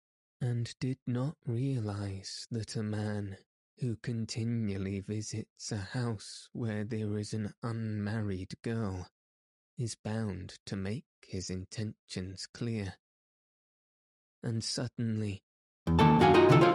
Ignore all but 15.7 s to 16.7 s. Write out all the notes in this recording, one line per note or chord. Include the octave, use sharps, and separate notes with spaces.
E2
D#3 A#3 A4 A5
F#2 D3 F#4 F5 G#5
D#4 F4 F#4 D#5 A#5
C2 D3 E3 A3 A4
F4 C5 C#5 F5